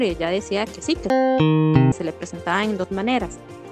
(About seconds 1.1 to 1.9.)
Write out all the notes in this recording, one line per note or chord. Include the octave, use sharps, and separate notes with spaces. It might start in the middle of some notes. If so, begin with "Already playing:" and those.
Already playing: C4
D#3
C3